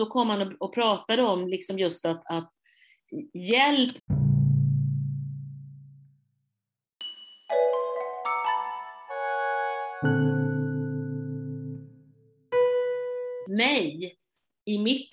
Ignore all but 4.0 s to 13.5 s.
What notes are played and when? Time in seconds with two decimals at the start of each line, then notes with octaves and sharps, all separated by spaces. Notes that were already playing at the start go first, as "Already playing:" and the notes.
4.10 A2 C#3 G3
7.01 F#7
7.50 B4 C#5 D5 E5 G#5
7.73 C6
7.96 E5 F#5
8.25 A#5 D6 E6 C#7
8.44 A5 B5 A6
9.10 A#4 C#5 F#5 G#5
10.02 A#2 D3 C4 A4 F#6
12.52 B4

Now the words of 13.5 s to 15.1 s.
mig i mitt